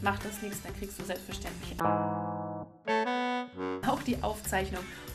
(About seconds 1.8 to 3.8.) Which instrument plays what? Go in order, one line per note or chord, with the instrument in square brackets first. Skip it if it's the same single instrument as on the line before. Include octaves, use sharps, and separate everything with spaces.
[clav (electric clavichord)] G#2 E3
[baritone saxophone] A3 [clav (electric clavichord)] C#5
[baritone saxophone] B3
F#2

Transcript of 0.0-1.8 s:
macht das nichts, dann kriegst du selbstverständlich